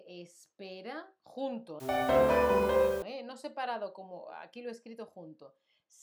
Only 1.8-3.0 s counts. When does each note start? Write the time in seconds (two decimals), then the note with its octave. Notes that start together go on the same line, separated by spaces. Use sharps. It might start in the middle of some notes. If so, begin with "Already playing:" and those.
Already playing: C3
1.89 D5 F#5
2.08 D2 C5 E5
2.29 B4 D5
2.49 G3 B4
2.69 C5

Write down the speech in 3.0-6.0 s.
eh? no separado como aquí lo he escrito junto,